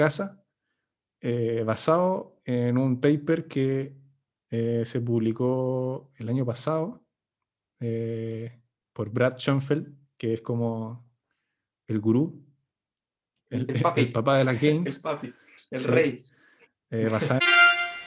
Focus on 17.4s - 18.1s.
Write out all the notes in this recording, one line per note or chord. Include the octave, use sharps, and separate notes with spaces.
F4
G4
F5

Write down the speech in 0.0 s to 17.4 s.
casa, eh, basado en un paper que eh, se publicó el año pasado eh, por Brad Schoenfeld, que es como el gurú, el, El papi. el papá de la Gaines El papi, el Sí. rey. basada